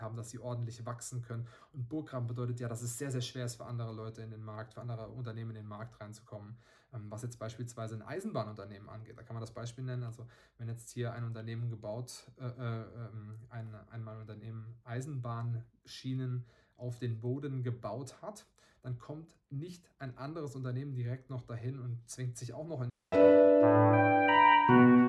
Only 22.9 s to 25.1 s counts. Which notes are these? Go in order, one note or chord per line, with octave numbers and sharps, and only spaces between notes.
D4 B4 E5
A2
G5
G5 A#5 B5
B2 F#4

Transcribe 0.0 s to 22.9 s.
haben, dass sie ordentlich wachsen können. Und Burggraben bedeutet ja, dass es sehr, sehr schwer ist für andere Leute in den Markt, für andere Unternehmen in den Markt reinzukommen. Ähm, was jetzt beispielsweise ein Eisenbahnunternehmen angeht. Da kann man das Beispiel nennen. Also wenn jetzt hier ein Unternehmen gebaut, äh, äh, ähm, ein, einmal Unternehmen Eisenbahnschienen auf den Boden gebaut hat, dann kommt nicht ein anderes Unternehmen direkt noch dahin und zwingt sich auch noch in